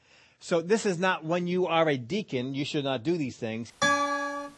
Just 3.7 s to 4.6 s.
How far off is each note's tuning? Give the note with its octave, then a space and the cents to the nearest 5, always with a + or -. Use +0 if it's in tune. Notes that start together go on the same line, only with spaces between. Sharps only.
D4 -45 G#5 +0 D6 -30